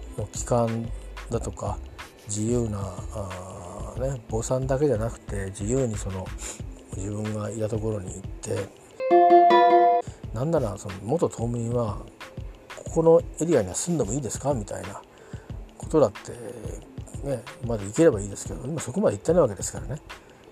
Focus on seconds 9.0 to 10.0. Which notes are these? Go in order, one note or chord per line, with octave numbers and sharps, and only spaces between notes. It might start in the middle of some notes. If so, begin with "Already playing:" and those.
Already playing: C5
F4
F4
F4 B4
F4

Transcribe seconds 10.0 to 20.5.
なんならその元島民はここのエリアには住んでもいいですか？みたいなことだってねまだ行ければいいですけど今そこまで行ってないわけですからね。